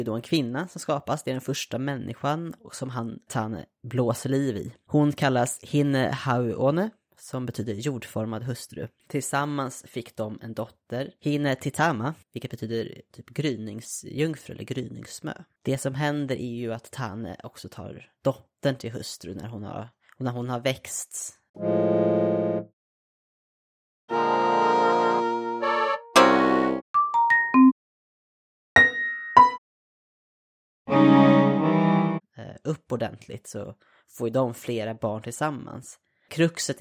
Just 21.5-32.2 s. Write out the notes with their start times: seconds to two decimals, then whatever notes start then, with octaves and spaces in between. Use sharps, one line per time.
21.57 A2 F3 G#3
24.11 A#2 D3 F3 G#3 A#4
25.62 A4 C#5 D5
26.16 C2 A#3 C4 C#4 F#4
26.94 D6
27.14 A#5
27.30 A#6
27.54 C4
28.76 A#6
29.37 B5
30.88 C#3 G3 G#3 C#4 D#4
31.59 D#3 E3 G3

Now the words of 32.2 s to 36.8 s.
eh, upp ordentligt så får ju de flera barn tillsammans. Kruxet